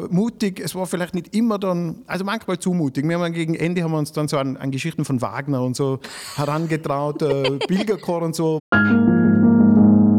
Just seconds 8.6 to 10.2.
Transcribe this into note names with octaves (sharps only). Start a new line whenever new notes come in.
G#2 F6 G#6
A#3
F3
G#2
A#3
G#2
G#2